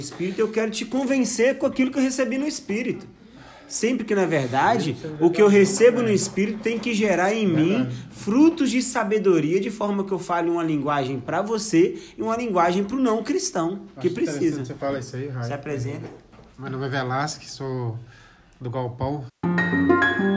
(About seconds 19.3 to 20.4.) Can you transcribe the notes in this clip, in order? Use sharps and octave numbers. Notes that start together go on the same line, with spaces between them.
F3
A#6
F#2
F4
G#6
G3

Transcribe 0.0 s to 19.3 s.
Espírito, eu quero te convencer com aquilo que eu recebi no Espírito. Sempre que, na verdade, o que eu recebo no Espírito tem que gerar em mim frutos de sabedoria, de forma que eu fale uma linguagem para você e uma linguagem para o não cristão, que Acho precisa. Você fala isso aí, Rai. Se apresenta. Meu nome é Velasque, sou do Galpão,